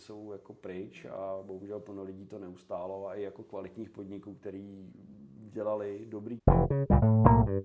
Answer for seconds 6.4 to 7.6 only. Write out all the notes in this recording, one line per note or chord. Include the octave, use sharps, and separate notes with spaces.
F1 E3
C#3
C#2 A#2 G3
A2
B1 A2 D#3 A#3
G2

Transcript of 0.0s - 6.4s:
jsou jako pryč a bohužel plno lidí to neustálo a i jako kvalitních podniků, který dělali dobrý